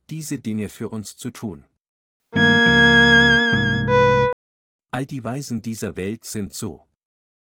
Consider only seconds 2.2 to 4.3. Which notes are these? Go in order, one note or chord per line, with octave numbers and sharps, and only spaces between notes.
G2 D#3 A3 A#3 G#6
C#2 F3
C2 G#2
B4